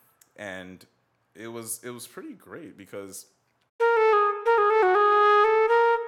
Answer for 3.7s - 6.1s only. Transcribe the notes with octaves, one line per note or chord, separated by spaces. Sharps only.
A#4
A4
G#4
A#4
G#4
A4
F#4
G#4
A4
A#4